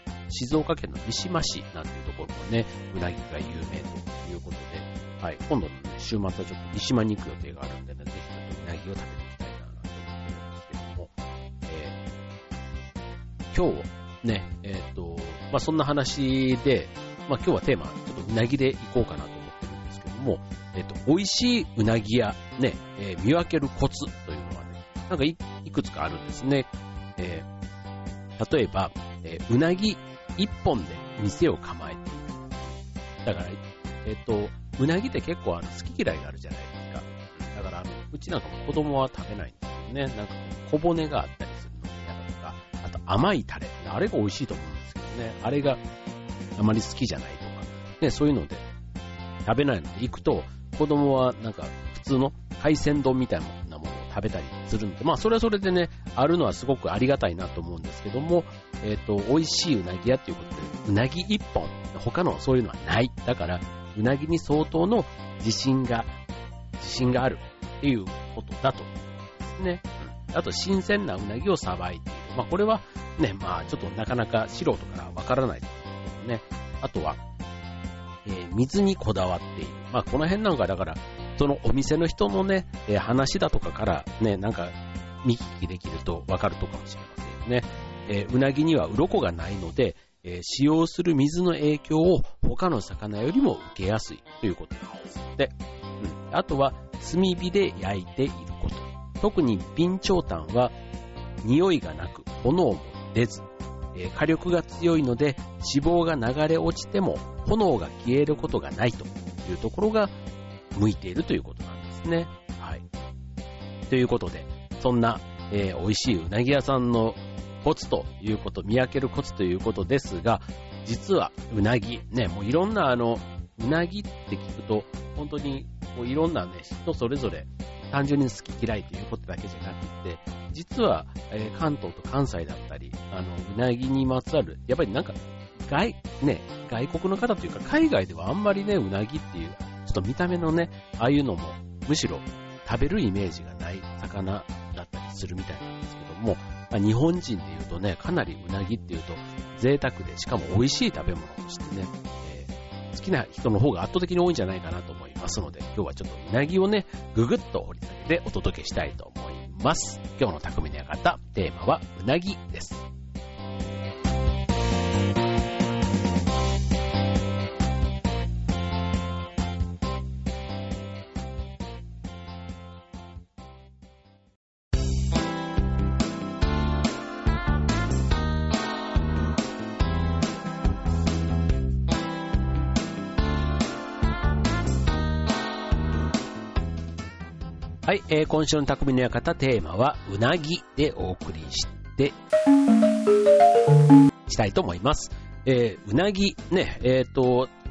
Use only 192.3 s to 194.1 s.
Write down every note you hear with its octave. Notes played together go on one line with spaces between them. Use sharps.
D#5
C#4
A3
D#5
G#4
D5
F5
A#4
D3
C#4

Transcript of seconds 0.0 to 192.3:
静岡県の三島市なんていうところもね、うなぎが有名ということで、はい、今度の、ね、週末はちょっと三島に行く予定があるんでね、ぜひちょっとうなぎを食べていきたい今日ね、えっ、と、まあ、そんな話で、まあ、今日はテーマ、ちょっとうなぎでいこうかなと思ってるんですけども、えっ、と、美味しいうなぎやね、えー見分けるコツというのはね、なんかいくつかあるんですね。えー例えば、えうなぎ一本で店を構えている。だから、えっ、と、うなぎって結構あの好き嫌いがあるじゃないですか。だからあの、うちなんかも子供は食べないんですよね。なんか小骨があったり甘いタレ。あれが美味しいと思うんですけどね。あれがあまり好きじゃないとか。ね、そういうので食べないので行くと、子供はなんか普通の海鮮丼みたいなものを食べたりするんで、まあそれはそれでね、あるのはすごくありがたいなと思うんですけども、えっ、と、美味しいうなぎ屋っていうことで、うなぎ一本、他のそういうのはない。だから、うなぎに相当の自信が、自信があるっていうことだと思うんですね。うんあと、新鮮なうなぎをさばいて。まあこれはね、まあちょっとなかなか素人からわからないですけどね。あとは、えー水にこだわっている。まあこの辺なんかだから、そのお店の人のね、えー話だとかからね、なんか見聞きできるとわかるとかもしれませんよね。えーうなぎには鱗がないので、えー使用する水の影響を他の魚よりも受けやすいということなんです。で、うん、あとは炭火で焼いていること。特に備長炭は匂いがなく炎も出ず、え火力が強いので脂肪が流れ落ちても炎が消えることがないというところが向いているということなんですね。はい。ということで、そんな、えー美味しいうなぎ屋さんのコツということ、見分けるコツということですが、実はうなぎ、ね、もういろんなあの、うなぎって聞くと、本当にもういろんなね、人それぞれ単純に好き嫌いということだけじゃなくて、実は、えー関東と関西だったり、あの、うなぎにまつわる、やっぱりなんか、外、ね、外国の方というか海外ではあんまりね、うなぎっていう、ちょっと見た目のね、ああいうのも、むしろ食べるイメージがない魚だったりするみたいなんですけども、まあ日本人で言うとね、かなりうなぎっていうと贅沢で、しかも美味しい食べ物としてね、えー好きな人の方が圧倒的に多いんじゃないかなと思います。ますので、今日はちょっとうなぎをね、ぐぐっと掘り下げてお届けしたいと思います。今日の匠の館、テーマはうなぎです。はい、えー今週の匠の館テーマはうなぎでお送りして